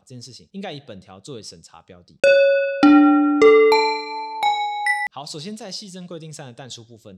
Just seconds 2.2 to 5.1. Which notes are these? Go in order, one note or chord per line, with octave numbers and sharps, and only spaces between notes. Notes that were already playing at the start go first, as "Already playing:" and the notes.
C#5
D4
A4
A5
G#5
B6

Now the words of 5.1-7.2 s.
好，首先在细征规定上的但书部分。